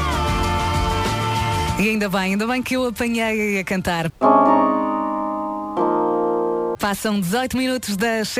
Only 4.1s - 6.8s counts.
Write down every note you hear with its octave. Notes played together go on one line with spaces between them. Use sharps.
C3 G#3 C#4 D4
D#4 D5 A#5 C#6
F3 A#3 D#4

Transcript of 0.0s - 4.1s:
E ainda bem, ainda bem que eu apanhei a cantar.